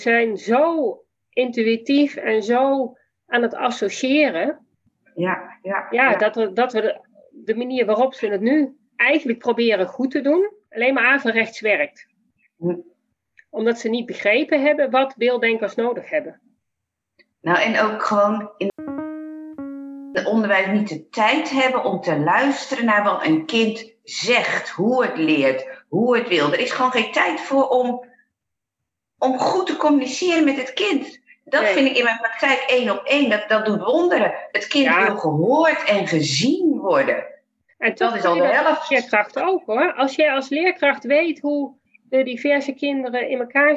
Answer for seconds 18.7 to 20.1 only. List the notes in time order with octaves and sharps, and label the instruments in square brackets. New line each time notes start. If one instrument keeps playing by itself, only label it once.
[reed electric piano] D#4
C#4
D#4
C#4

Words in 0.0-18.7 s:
zijn zo intuïtief en zo aan het associëren. ja, ja. Ja, Dat, we, dat we de, de manier waarop ze het nu eigenlijk proberen goed te doen, alleen maar averechts werkt. Hm. Omdat ze niet begrepen hebben wat beelddenkers nodig hebben. Nou, en ook gewoon in